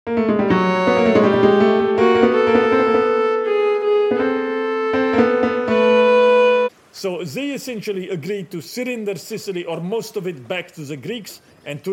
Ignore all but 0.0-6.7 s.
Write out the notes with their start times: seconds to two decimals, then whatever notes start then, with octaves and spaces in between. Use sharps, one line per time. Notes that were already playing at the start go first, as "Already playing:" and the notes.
0.07 A#3
0.17 A3
0.29 G#3
0.39 G3
0.50 F#3 C#5
0.87 B3
0.97 A#3
1.05 A3
1.15 G#3
1.23 G3 G4
1.34 G3
1.43 G#3
1.60 A3
1.80 A3
1.98 A#3 F#4
2.15 A#3
2.23 B3
2.34 A4
2.47 A#3
2.55 B3
2.63 A#3
2.72 C4
2.79 B3
2.87 A#3
2.94 B3
3.46 G#4
3.83 G#4
4.11 B3
4.19 C4 A4
4.93 C4
5.13 A#3
5.18 B3
5.43 B3
5.68 A3 B4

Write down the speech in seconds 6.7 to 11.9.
So they essentially agreed to surrender Sicily or most of it back to the Greeks and to